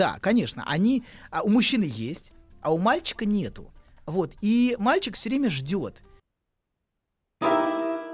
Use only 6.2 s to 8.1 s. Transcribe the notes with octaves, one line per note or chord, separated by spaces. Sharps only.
D#4 E4 G4 A#4 E5